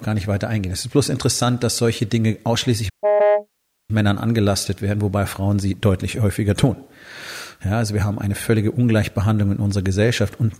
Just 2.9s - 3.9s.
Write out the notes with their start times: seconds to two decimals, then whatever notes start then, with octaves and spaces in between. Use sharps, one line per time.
3.03 G#3
3.20 G#3